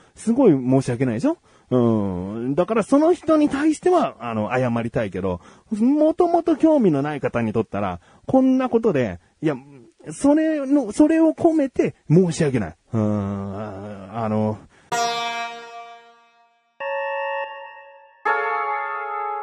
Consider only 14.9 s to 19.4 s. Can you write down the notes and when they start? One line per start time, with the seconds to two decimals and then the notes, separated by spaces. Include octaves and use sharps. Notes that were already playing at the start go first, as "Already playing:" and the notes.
14.92 A#3
16.80 C#5 A5 A#5
18.25 G#4 A4 C#5 F5